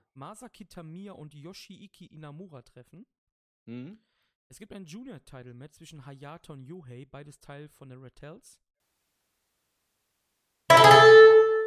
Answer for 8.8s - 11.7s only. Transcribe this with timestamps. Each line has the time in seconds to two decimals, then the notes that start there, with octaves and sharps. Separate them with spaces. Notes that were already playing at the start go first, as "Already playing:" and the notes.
10.70 E4
10.77 A4
10.84 G#4
10.91 A4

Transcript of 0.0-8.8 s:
Masaki Tamiya und Yoshiiki Inamura treffen. Hm? Es gibt ein Junior-Title-Match zwischen Hayata und Yuhei, beides Teil von der Rattels.